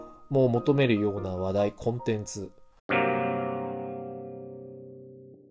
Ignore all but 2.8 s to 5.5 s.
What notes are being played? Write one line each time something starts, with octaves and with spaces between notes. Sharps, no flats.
G2 C3 F#3 A#3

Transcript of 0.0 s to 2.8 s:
もう求めるような話題、コンテンツ、